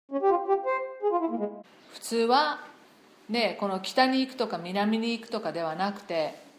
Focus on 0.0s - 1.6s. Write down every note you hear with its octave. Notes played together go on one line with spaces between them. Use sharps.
C#4
G4
F4
G4
C5
G#4
F4
E4
A#3
G#3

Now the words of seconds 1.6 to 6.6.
普通はねこの北に行くとか南に行くとかではなくて